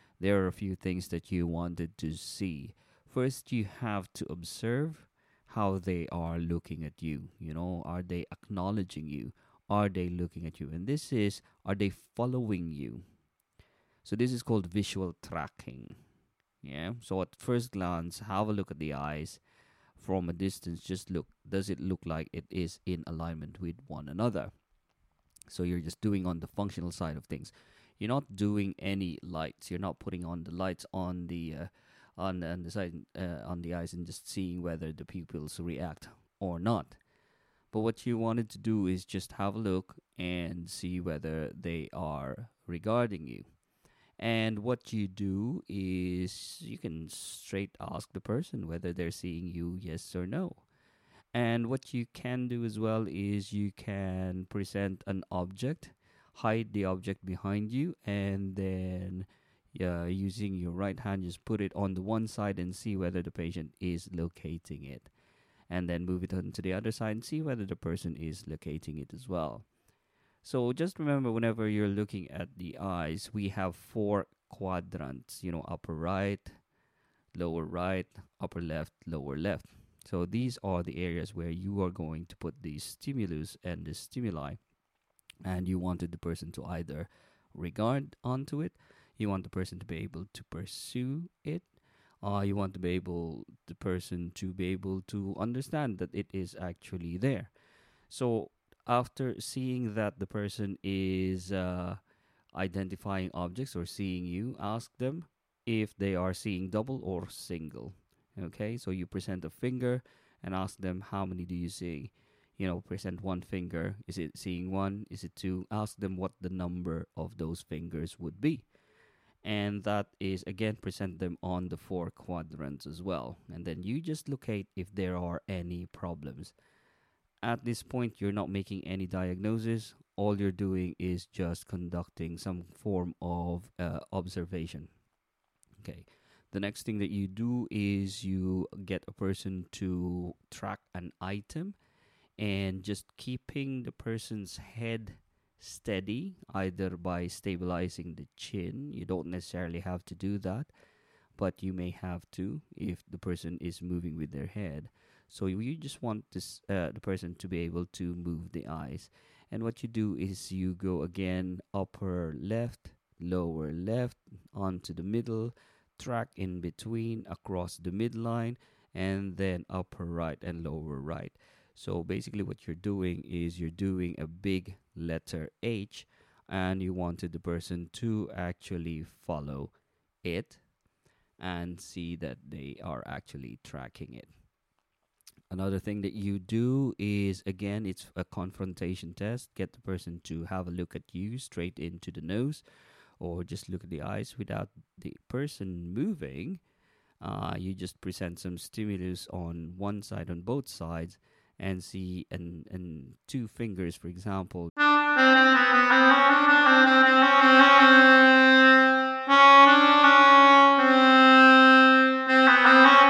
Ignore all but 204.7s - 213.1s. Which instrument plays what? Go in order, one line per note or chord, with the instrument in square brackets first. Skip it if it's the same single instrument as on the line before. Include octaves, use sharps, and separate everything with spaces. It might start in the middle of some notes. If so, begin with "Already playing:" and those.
[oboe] D4
C4
C4
B3
B3
C4
C#4
D4
D4
C4
C4
C4
C#4
C4
C#4
C4
C#4
D4
C#4
C4
C4
B3
C4
C#4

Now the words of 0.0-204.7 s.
there are a few things that you wanted to see. First, you have to observe how they are looking at you. You know, are they acknowledging you? Are they looking at you? And this is, are they following you? So, this is called visual tracking. Yeah. So, at first glance, have a look at the eyes from a distance. Just look, does it look like it is in alignment with one another? So you're just doing on the functional side of things. You're not doing any lights. You're not putting on the lights on the uh, on, on the side uh, on the eyes and just seeing whether the pupils react or not. But what you wanted to do is just have a look and see whether they are regarding you. And what you do is you can straight ask the person whether they're seeing you yes or no. And what you can do as well is you can present an object, hide the object behind you, and then uh, using your right hand, just put it on the one side and see whether the patient is locating it. And then move it on to the other side and see whether the person is locating it as well. So just remember whenever you're looking at the eyes, we have four quadrants, you know, upper right, lower right, upper left, lower left. So these are the areas where you are going to put the stimulus and the stimuli. And you wanted the person to either regard onto it, you want the person to be able to pursue it, or you want to be able the person to be able to understand that it is actually there. So after seeing that the person is uh, identifying objects or seeing you, ask them if they are seeing double or single. Okay, so you present a finger and ask them how many do you see. You know, present one finger. Is it seeing one? Is it two? Ask them what the number of those fingers would be. And that is again present them on the four quadrants as well. And then you just locate if there are any problems. At this point, you're not making any diagnosis. All you're doing is just conducting some form of uh, observation. Okay the next thing that you do is you get a person to track an item and just keeping the person's head steady either by stabilizing the chin you don't necessarily have to do that but you may have to if the person is moving with their head. So you just want this uh, the person to be able to move the eyes. And what you do is you go again upper left lower left onto the middle track in between across the midline and then upper right and lower right. So basically, what you're doing is you're doing a big letter H and you wanted the person to actually follow it and see that they are actually tracking it. Another thing that you do is again, it's a confrontation test. Get the person to have a look at you straight into the nose or just look at the eyes without the person moving, uh, you just present some stimulus on one side, on both sides, and see and and two fingers, for example,